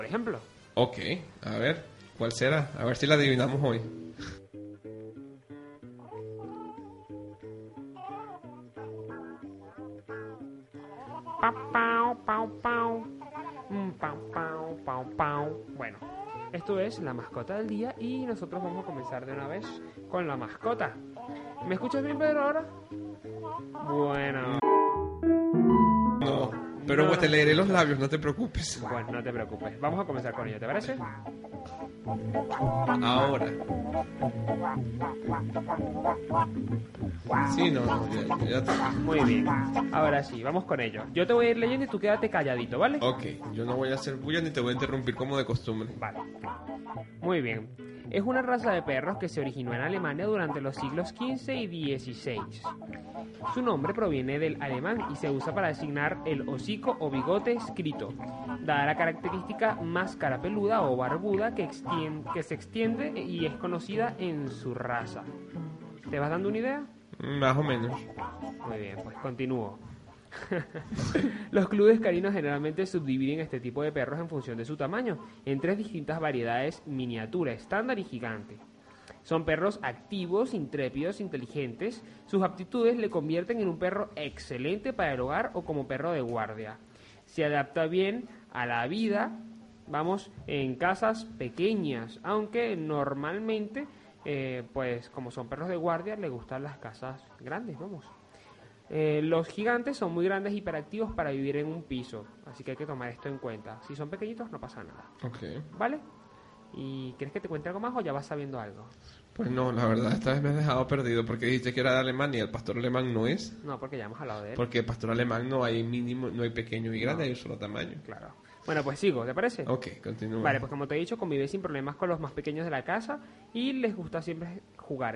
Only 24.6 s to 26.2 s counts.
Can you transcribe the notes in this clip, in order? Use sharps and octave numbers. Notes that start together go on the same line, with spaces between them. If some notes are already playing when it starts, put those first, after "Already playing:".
D#4 G4 A4 G#5 B5
E2
E4
E3 A#3 F4 F#4
D2 A3 B5
B3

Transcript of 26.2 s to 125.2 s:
No, pero no. pues te leeré los labios, no te preocupes. Bueno, no te preocupes. Vamos a comenzar con ello, ¿te parece? Ahora. Sí, no, no, ya, ya te- Muy bien. Ahora sí, vamos con ello. Yo te voy a ir leyendo y tú quédate calladito, ¿vale? Ok, yo no voy a hacer bulla ni te voy a interrumpir como de costumbre. Vale. Muy bien. Es una raza de perros que se originó en Alemania durante los siglos XV y XVI. Su nombre proviene del alemán y se usa para designar el hocico o bigote escrito, dada la característica máscara peluda o barbuda que, que se extiende y es conocida en su raza. ¿Te vas dando una idea? Más o menos. Muy bien, pues continúo. Los clubes caninos generalmente subdividen este tipo de perros en función de su tamaño, en tres distintas variedades miniatura, estándar y gigante. Son perros activos, intrépidos, inteligentes. Sus aptitudes le convierten en un perro excelente para el hogar o como perro de guardia. Se adapta bien a la vida, vamos, en casas pequeñas, aunque normalmente, eh, pues como son perros de guardia, le gustan las casas grandes, vamos. Eh, los gigantes son muy grandes y hiperactivos para vivir en un piso, así que hay que tomar esto en cuenta. Si son pequeñitos no pasa nada, Ok. ¿vale? ¿Y quieres que te cuente algo más o ya vas sabiendo algo? Pues no, la verdad, esta vez me has dejado perdido porque dijiste que era de Alemania. El pastor alemán no es. No, porque ya hemos hablado de él. Porque el pastor alemán no hay mínimo, no hay pequeño y grande, hay un solo tamaño. Claro. Bueno, pues sigo, ¿te parece? Ok, continúa. Vale, pues como te he dicho, convive sin problemas con los más pequeños de la casa y les gusta siempre jugar,